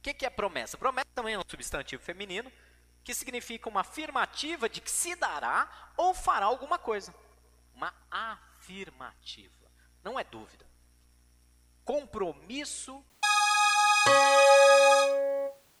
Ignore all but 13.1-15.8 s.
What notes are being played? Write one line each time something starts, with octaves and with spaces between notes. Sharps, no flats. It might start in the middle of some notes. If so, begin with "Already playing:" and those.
G#5 D#6
C#4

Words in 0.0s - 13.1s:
que, que é promessa? Promessa também é um substantivo feminino que significa uma afirmativa de que se dará ou fará alguma coisa. Uma afirmativa. Não é dúvida. Compromisso,